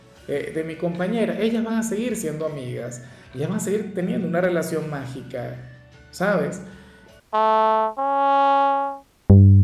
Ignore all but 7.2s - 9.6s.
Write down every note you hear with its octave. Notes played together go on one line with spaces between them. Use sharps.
A3
C#4
G2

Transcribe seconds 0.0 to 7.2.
eh, de mi compañera, ellas van a seguir siendo amigas, ellas van a seguir teniendo una relación mágica, ¿sabes?